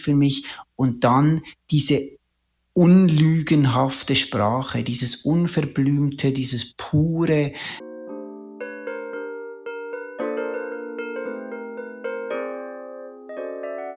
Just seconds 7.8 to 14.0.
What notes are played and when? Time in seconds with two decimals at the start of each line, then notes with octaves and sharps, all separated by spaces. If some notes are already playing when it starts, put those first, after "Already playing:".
Already playing: A#3 D#4 F#4 C5
8.07 A3 D4 G4
8.61 B4 C#5
8.87 A#4 C5
9.13 D4 G4 A#4
9.66 A#4
9.93 B4
10.19 A#3 D4 F4 A4 C5 D5
10.37 A#4 C5
10.54 B4
10.72 A#4
10.99 A#4
11.16 C5
11.25 A3 C4 D#4 G4 B4
11.52 A#4
11.78 B4
12.04 A#4 C5
12.30 C4 F4 G#4 C5 D5
13.29 D#5
13.37 C#4 F#4 A4 C5 D5
13.63 D5 E5
13.78 F#5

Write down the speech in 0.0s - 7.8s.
für mich. Und dann diese unlügenhafte Sprache, dieses unverblümte, dieses pure,